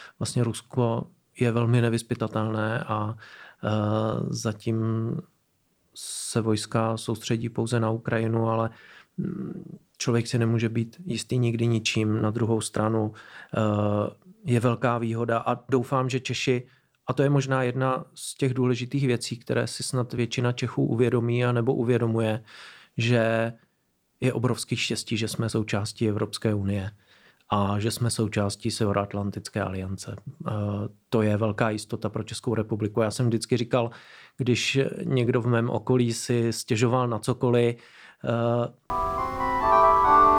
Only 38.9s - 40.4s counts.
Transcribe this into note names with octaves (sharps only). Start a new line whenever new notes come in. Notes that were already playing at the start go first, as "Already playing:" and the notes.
Already playing: B3 E4 G4
C4 F#4 C6
B5
A3 E4 G4 A5
G5
E5
E5
A3 D4 G4 F#5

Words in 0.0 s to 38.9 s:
vlastně Rusko je velmi nevyspytatelné a eh, zatím se vojska soustředí pouze na Ukrajinu, ale mm, člověk si nemůže být jistý nikdy ničím. Na druhou stranu eh, je velká výhoda a doufám, že Češi a to je možná jedna z těch důležitých věcí, které si snad většina Čechů uvědomí a nebo uvědomuje, že je obrovský štěstí, že jsme součástí Evropské unie a že jsme součástí Severoatlantické aliance. Eh, to je velká jistota pro Českou republiku. Já jsem vždycky říkal, když někdo v mém okolí si stěžoval na cokoliv, eh,